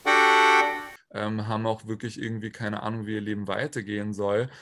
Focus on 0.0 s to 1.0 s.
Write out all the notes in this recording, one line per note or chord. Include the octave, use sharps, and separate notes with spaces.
D4 F#4 G4 A4 F#5 G5